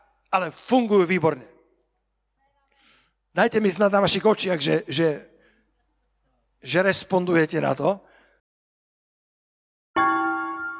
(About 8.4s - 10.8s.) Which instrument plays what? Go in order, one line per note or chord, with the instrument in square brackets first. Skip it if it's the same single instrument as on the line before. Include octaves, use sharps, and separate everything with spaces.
[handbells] E4 G5 G#6 [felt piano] C#6 [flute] F6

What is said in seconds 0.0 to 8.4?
ale fungujú výborne. Dajte mi znať na vašich očiach, že, že, že respondujete na to.